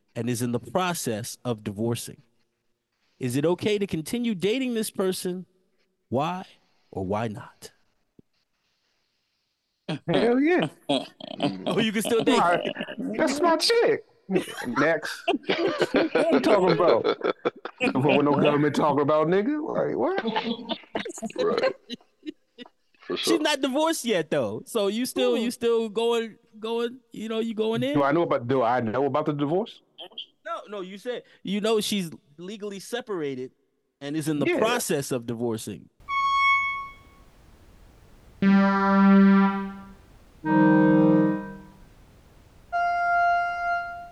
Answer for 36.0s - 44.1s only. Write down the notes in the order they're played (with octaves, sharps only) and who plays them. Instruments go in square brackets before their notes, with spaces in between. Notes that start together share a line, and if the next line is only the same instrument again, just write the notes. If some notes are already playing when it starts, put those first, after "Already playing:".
[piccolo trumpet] C#6
[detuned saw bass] G3
[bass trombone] D#3 [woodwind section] F3 G3 D#4
[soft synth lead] F5